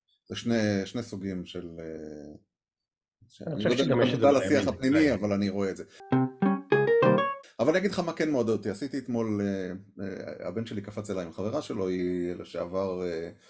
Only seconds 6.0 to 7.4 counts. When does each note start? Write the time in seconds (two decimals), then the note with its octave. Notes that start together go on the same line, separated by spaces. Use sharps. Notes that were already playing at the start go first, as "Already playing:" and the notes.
Already playing: G4
6.12 C3
6.42 G3 C#4
6.72 C#2 G#4
6.87 A#4
7.02 C3 D#3 G3 A#3 C5
7.18 C#5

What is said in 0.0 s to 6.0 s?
זה שני, שני סוגים של... אני חושב שגם יש את זה לשיח הפנימי, אבל אני רואה את זה.